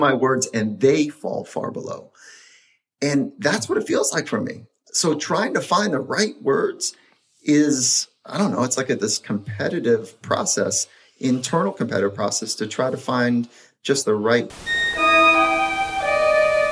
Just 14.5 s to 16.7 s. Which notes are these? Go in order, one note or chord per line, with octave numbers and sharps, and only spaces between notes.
A#6
E4 D#6
G5
D5 D#5